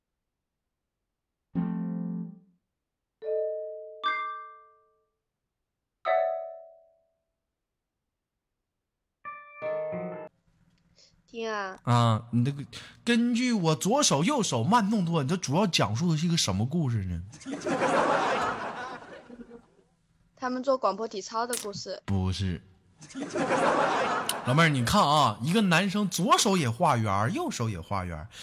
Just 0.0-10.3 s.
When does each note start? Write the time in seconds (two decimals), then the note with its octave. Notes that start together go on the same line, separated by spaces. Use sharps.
1.55 F3 G3 A3 C4
3.22 A4 D5 D#5
4.04 D6 G6 C7
6.05 C#5 D5 E5 F#5 D#6 E6
9.25 D5
9.62 D#3 A4
9.92 F3 F#3
10.12 E3 G#3 A4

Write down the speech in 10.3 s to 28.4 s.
听啊，啊，你这个根据我左手右手慢动作，你这主要讲述的是一个什么故事呢？他们做广播体操的故事，不是，老妹儿，你看啊，一个男生左手也画圆，右手也画圆，